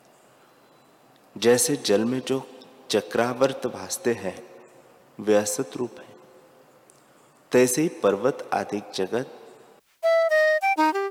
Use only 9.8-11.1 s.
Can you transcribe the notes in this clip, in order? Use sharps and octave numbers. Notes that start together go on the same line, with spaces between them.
E5
D#5
G5
D#4
G4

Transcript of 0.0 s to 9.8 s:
जैसे जल में जो चक्रावर्त भासते हैं, वे असत रूप है। तैसे ही पर्वत आदि जगत